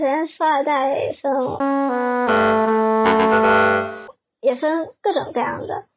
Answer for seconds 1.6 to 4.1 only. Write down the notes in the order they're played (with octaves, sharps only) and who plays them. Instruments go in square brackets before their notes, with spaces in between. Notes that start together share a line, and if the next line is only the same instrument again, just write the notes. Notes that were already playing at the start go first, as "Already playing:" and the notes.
Already playing: [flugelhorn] C#4
B3
[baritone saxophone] G2 [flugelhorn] A3
[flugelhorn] A3
[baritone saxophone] F#2
F#2
G2
G2